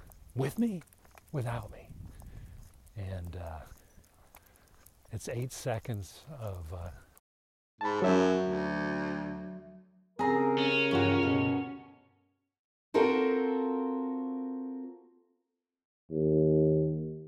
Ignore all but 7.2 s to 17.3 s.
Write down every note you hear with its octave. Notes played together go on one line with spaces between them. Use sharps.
G#2 A5 B5
F#2 F#3 E5
D2
C#3 G3 C4 G#4 A#4 A#5
C#4
G2 E3 F4 F#4 C#5
D2 G2 B2
C4 F4 F#4 A4 A#4 C5
D#2